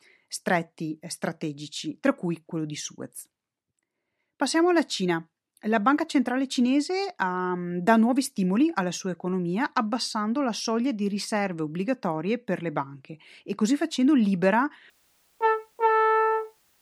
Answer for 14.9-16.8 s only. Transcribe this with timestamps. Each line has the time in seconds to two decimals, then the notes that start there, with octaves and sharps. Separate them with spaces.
15.41 A4
15.81 A4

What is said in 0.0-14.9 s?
stretti eh, strategici, tra cui quello di Suez. Passiamo alla Cina. La banca centrale cinese um, dà nuovi stimoli alla sua economia abbassando la soglia di riserve obbligatorie per le banche e così facendo libera